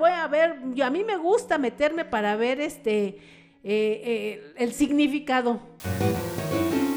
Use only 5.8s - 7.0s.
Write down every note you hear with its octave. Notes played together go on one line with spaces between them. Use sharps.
F#2 A#2
A2 E3 G3 B3
E2 F3
D#3 C#5 E5
F#2 D#4 E4 B4 C#5
C4 C#4 D#4 F4 A4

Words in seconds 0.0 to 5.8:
voy a ver, a mí me gusta meterme para ver este eh, el significado.